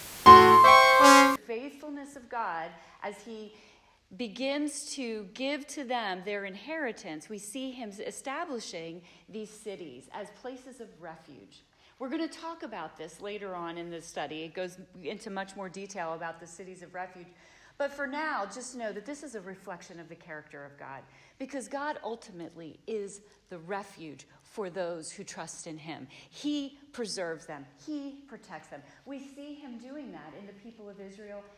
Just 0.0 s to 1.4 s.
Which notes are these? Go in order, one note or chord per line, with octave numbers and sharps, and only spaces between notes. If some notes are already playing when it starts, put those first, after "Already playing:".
A2 A3 F#4 C6
C5 E5 G5 C#6
C#4 D6